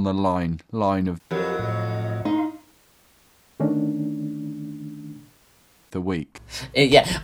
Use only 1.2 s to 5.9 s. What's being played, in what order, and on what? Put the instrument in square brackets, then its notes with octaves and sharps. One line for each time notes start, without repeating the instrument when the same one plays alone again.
[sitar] F2 F#3 [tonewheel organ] G4 A#4
[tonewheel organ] A2 D#5
[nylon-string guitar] D#4 [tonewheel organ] F5 C6
[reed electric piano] D3 D#3 A3 C#4 D4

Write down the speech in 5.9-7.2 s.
the week? Uh, yeah,